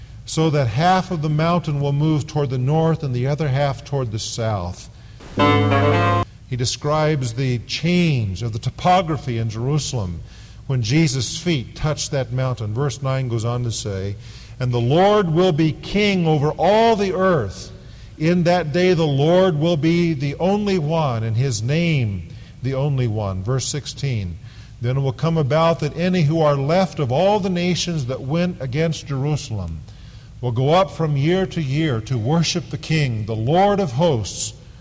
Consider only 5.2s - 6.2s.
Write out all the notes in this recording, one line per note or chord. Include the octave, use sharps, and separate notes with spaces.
G#2 D3 G#3 C#4 F#4 B4
C#3
D3
F3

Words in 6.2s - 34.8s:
He describes the change of the topography in Jerusalem when Jesus' feet touched that mountain. Verse 9 goes on to say, And the Lord will be king over all the earth. In that day, the Lord will be the only one, and his name the only one. Verse 16. Then it will come about that any who are left of all the nations that went against Jerusalem will go up from year to year to worship the King, the Lord of hosts,